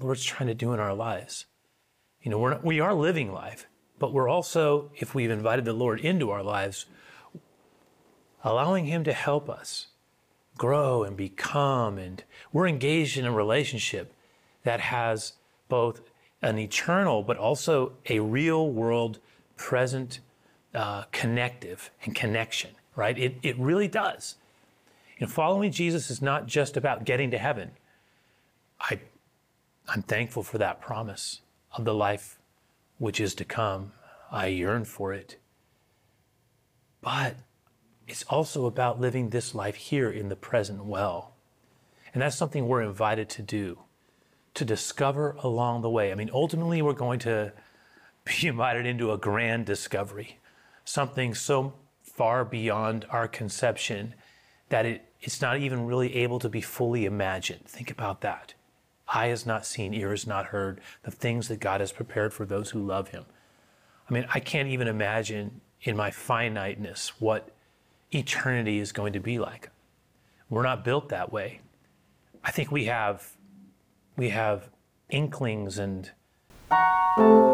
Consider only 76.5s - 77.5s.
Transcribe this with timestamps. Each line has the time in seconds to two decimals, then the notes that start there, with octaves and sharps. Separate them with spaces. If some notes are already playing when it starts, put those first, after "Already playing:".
76.71 F#5 A#5 C#6
77.18 C3 A3 A5